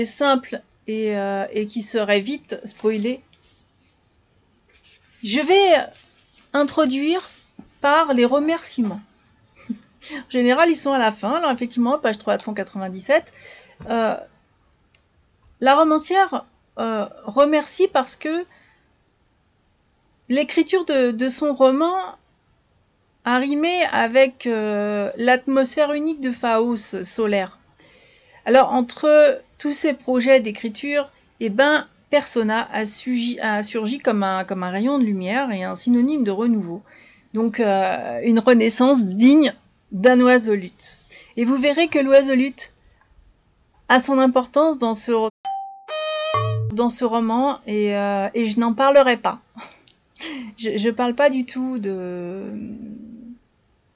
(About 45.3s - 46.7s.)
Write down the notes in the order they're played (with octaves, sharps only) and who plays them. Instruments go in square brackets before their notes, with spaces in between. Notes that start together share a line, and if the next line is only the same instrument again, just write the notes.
[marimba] G5
[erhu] D#5
[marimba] A2 C#6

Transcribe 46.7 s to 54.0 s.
dans ce roman et, euh, et je n'en parlerai pas. je ne parle pas du tout de...